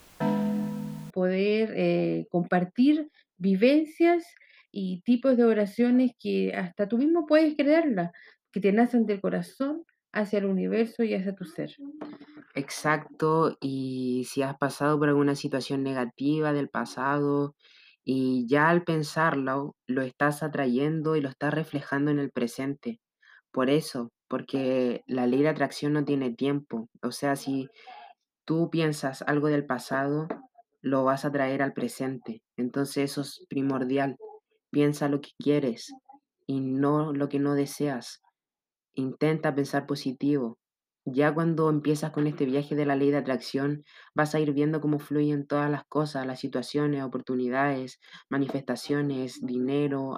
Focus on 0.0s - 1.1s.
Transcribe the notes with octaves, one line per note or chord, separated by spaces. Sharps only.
D#3 G#3 B3 D4